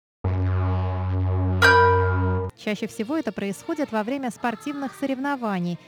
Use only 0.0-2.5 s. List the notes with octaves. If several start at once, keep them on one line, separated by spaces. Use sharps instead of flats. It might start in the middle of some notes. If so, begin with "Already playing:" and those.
F#2
A#4 B5 G6